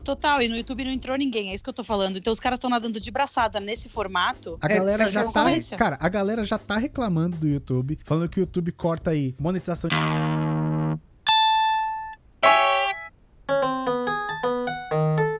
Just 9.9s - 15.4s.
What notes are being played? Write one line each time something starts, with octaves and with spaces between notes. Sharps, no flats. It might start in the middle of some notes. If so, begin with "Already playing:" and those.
D#2
A5
G4 C#5 E5 G#5 C#6
C#4
C4
B3
G#4
A5
B3
F#5
D#3
A4